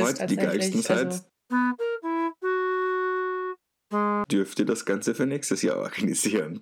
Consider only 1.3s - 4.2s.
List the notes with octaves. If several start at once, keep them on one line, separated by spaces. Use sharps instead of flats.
B3
A#4
E4
F#4
G#3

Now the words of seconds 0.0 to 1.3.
Ihr heute die geilsten seid, also.